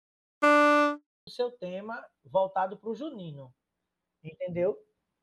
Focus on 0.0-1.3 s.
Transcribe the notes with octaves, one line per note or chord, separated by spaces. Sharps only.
D4